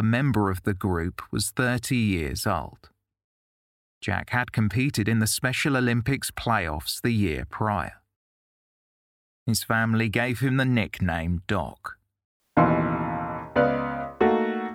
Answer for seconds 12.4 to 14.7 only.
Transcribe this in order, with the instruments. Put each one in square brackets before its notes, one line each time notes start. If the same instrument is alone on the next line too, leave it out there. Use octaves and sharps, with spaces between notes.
[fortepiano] A1 D#2 B2 E3 F5 C6
C#2 B3 D5 D#5 F5 F#6
A3 A#3 D#4 F#4 A4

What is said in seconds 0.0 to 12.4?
member of the group, was 30 years old. Jack had competed in the Special Olympics playoffs the year prior. His family gave him the nickname Doc.